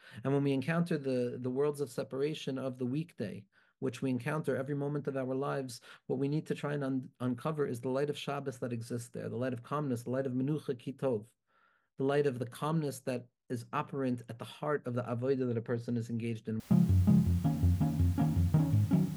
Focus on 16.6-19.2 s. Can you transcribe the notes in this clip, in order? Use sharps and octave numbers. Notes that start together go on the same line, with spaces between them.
C#3 F3 G#3
F#2
C#3 F3 G#3
F2
D#3 A#3 C#4
F2
D#3 A#3 C#4
F2
D#3 A#3 C#4
F2
D#3 A#3 C#4
G#2
D#3 F#3 C#4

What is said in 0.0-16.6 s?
And when we encounter the, the worlds of separation of the weekday, which we encounter every moment of our lives, what we need to try and un- uncover is the light of Shabbos that exists there, the light of calmness, the light of Menucha Kitov, the light of the calmness that is operant at the heart of the avodah that a person is engaged in.